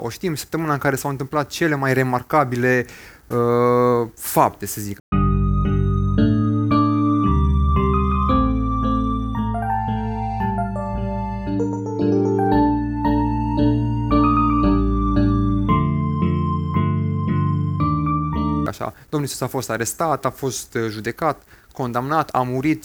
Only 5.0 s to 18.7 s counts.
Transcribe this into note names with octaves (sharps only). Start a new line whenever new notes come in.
A1 G2 D3 G3 D#6
A1 G2 D3 G3
A2 A3 D4
A2 A3 D4 D6
D2 C3 G3
D2 C3 G3 C6
D#6
D#6
A1 A2 A3 C4 D6
A1 A2 A3 C4
A#1 A2 A3 A#5
F5
G5
A5
A#1 A2 A3
A#1 A2 G3 A5
F5
D5
A#1 A2 G3
A2 G3 D4
A#4
A#4
A4
A2 G3 D4 F4
G4
A4
G5
A#1 A#2 A3 D4 A5
A#1 A#2 A3 D4 A#5
A#1 A#2 A3 D4
A#1 A#2 A3 D4 D6
D#6
D#6
D6
A1 A2 G3 D4
A1 A2 G3 D4
F2 D3 F3 A3 C6
F2 D3 F3 A3
G2 D3 F3 A3 C6
G2 D3 F3 A3
D#2 D#3 A3 D4 D6
D6
D#2 D#3 A3 D4 A#5